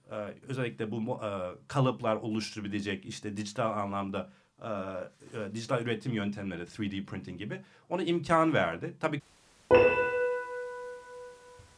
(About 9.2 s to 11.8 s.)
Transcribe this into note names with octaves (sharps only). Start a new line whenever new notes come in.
B4 E7